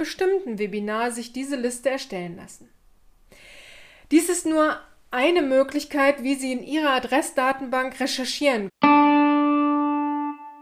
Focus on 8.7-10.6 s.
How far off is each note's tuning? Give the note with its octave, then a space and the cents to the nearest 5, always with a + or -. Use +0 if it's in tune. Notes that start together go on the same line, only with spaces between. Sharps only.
D4 -5